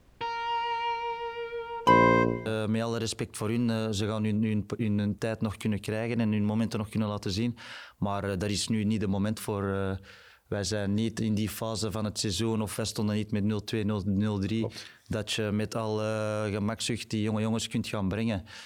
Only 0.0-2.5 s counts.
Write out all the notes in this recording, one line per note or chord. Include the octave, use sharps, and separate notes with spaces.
A#4
A#1 C5 B5